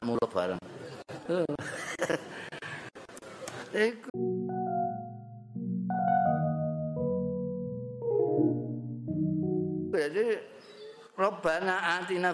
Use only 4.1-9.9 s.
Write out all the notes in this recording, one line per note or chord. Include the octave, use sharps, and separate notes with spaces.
B2 F#3 A#3 F#4
F#5
F5
A#2 G#3
B2 F#3 A#3
F#5
F5
F#5
F5
F#2 D#3 A#3 D#5
F2 D3 F#3 A#3 B4
B2 G#3
A#4
G#4
F4
D#4
B2 A#3 D4
F#2 D#3 F#3 D#4
F#4
A#3